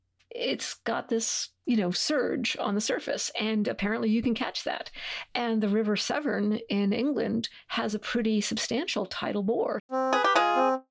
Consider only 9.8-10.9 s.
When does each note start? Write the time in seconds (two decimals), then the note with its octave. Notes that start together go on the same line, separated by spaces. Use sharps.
9.91 C4
10.13 G#4 B4
10.24 G4
10.34 G#3 F4 G#4
10.56 C4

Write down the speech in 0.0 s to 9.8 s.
it's got this, you know, surge on the surface, and apparently you can catch that. And the River Severn in England has a pretty substantial tidal bore.